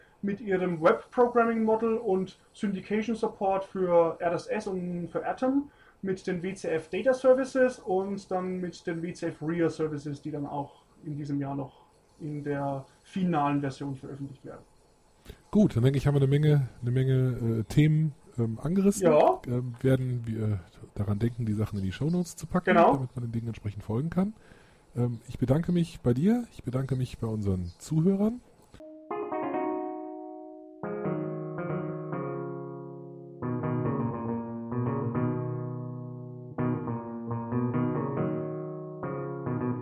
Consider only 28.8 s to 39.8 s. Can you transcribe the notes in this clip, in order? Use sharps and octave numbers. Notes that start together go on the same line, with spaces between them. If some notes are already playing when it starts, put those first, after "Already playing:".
Already playing: D#4
F4 G#4
D#4 F#4
C#4 F4
D#4 F#4
F3 G#3
D#3 F#3
F3
D#3 F#3
C#3 F3
B2 D#3
B2 D#3
A#2 C#3
A#2
A#2
A#2
B2
A#2 C#3
B2 D#3
B2 D#3
A#2
A#2
B2
B2 D#3
A#2 C#3
D#3 F#3
C#3 F3
B2 D#3
B2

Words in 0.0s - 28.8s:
mit ihrem Web Programming Model und Syndication Support für RSS und für Atom mit den WCF Data Services und dann mit den WCF RIA Services, die dann auch in diesem Jahr noch in der finalen Version veröffentlicht werden. Gut, dann denke ich, haben wir eine Menge, eine Menge äh, Themen ähm, angerissen. Ja. Ähm, werden wir daran denken, die Sachen in die Shownotes zu packen, genau. damit man den Dingen entsprechend folgen kann. Ähm, ich bedanke mich bei dir, ich bedanke mich bei unseren Zuhörern